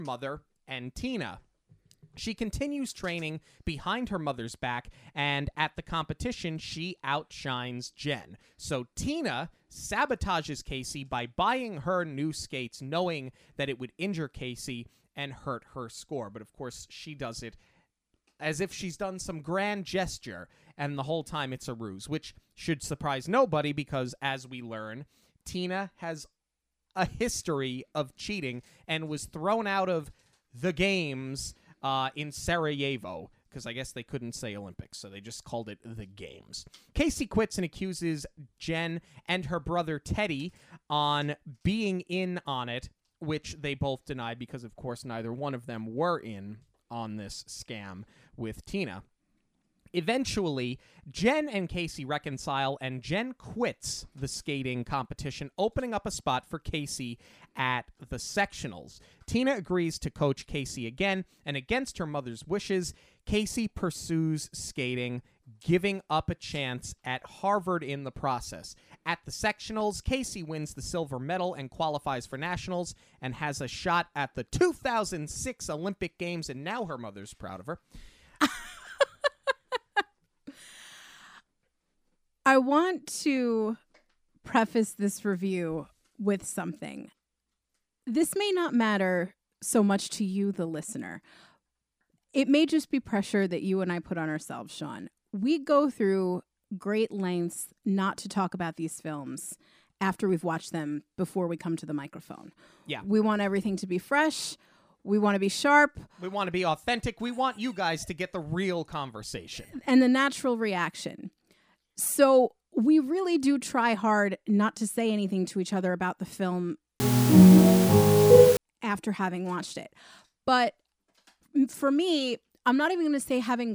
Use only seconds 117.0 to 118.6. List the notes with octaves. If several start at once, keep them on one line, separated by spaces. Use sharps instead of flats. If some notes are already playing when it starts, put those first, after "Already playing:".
Already playing: B2 G#3
A#2 F#3 D#4
D#4
E4
G#2 D#3 G#3
B4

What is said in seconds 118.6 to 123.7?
after having watched it. But for me, I'm not even going to say having